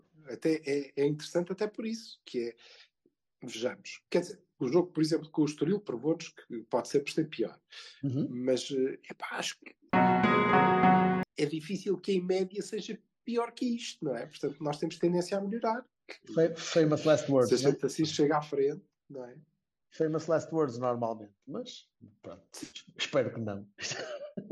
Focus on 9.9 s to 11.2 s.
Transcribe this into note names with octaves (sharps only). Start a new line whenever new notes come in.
B2 F#3 F#4
G#3 G#4
G#4
F#3 F#4
F#3 F#4